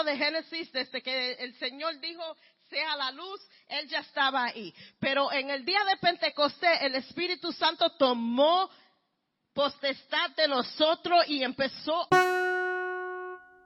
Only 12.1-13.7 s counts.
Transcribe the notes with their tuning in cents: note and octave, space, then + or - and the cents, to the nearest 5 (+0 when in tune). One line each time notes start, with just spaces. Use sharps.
F#4 -20